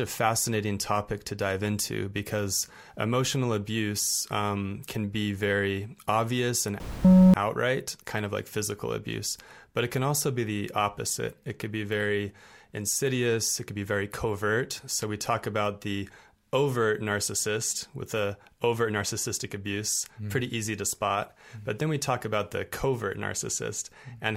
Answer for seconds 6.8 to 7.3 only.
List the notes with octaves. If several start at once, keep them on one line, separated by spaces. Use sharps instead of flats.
F#3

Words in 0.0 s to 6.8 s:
fascinating topic to dive into because emotional abuse um, can be very obvious and